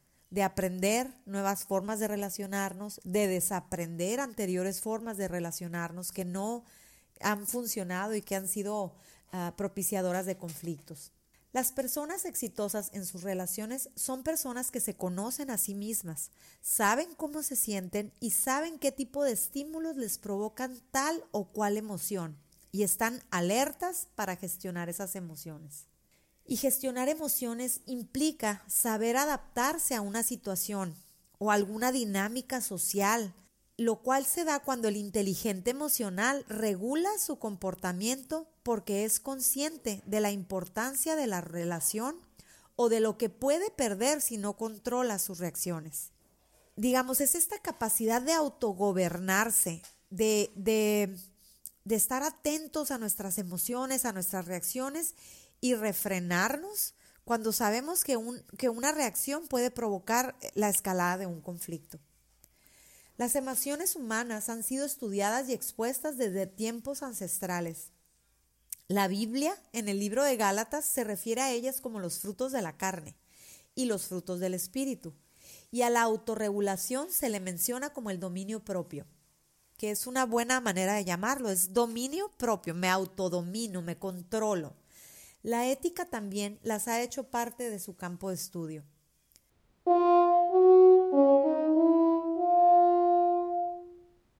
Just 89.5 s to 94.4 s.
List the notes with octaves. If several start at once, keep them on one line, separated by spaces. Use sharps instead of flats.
F4
F#4
C#4
D#4
E4
F4